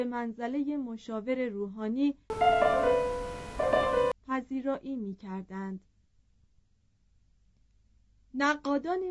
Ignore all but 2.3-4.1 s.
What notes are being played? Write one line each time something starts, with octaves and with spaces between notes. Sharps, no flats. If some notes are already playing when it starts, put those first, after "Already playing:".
Already playing: A4
F5
E5
D5
C5
B4
D5
C5
D5
C5
B4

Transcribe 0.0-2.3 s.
منزله مشاور روحانی